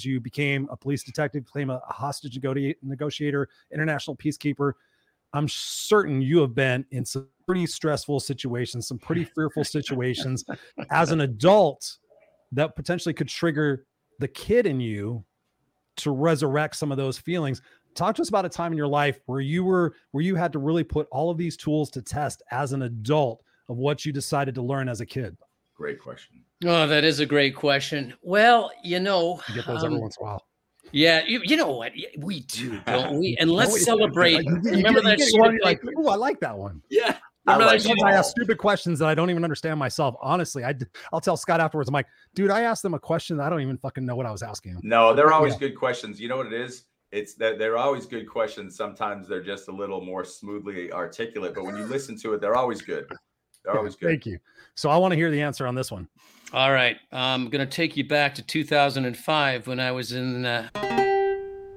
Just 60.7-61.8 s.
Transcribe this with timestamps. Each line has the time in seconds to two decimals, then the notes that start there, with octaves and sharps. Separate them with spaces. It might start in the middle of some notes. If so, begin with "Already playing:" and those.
60.75 G#3
60.83 G4
60.90 A#3
60.98 G4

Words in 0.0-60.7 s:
You became a police detective, became a, a hostage negotiator, international peacekeeper. I'm certain you have been in some pretty stressful situations, some pretty fearful situations as an adult that potentially could trigger the kid in you to resurrect some of those feelings. Talk to us about a time in your life where you were where you had to really put all of these tools to test as an adult of what you decided to learn as a kid? Great question. Oh, that is a great question. Well, you know, you get those um, every once in a while. Yeah, you, you know what we do, don't we? And let's celebrate. Remember that? Stupid, like, oh, I like that one. Yeah. I, like that I ask stupid questions that I don't even understand myself. Honestly, I I'll tell Scott afterwards. I'm like, dude, I asked them a question that I don't even fucking know what I was asking them. No, they're always yeah. good questions. You know what it is? It's that they're always good questions. Sometimes they're just a little more smoothly articulate, but when you listen to it, they're always good. They're always good. Thank you. So I want to hear the answer on this one. All right, I'm going to take you back to 2005 when I was in uh,